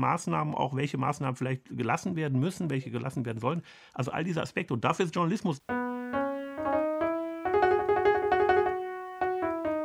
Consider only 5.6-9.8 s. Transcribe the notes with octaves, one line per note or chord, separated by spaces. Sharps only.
B3
C#4
D#4
C#4
D#4
E4
F#4
G#4
F#4
G#4
F#4
G#4
F#4
G#4
F#4
G#4
F#4
G#4
F#4
G#4
F#4
F#4
E4
D#4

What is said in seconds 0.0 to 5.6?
Maßnahmen auch, welche Maßnahmen vielleicht gelassen werden müssen, welche gelassen werden sollen. Also all diese Aspekte. Und dafür ist Journalismus